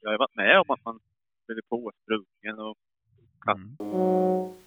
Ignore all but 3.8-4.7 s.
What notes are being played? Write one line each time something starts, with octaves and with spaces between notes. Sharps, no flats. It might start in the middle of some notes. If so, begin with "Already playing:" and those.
Already playing: G#2
F#3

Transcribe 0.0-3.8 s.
Jag har ju varit med om att man blivit påsprungen och kast Mm.